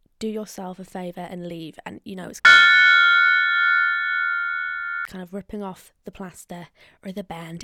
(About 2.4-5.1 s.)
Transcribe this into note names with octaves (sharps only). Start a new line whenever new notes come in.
F6 F#6 A6 C#7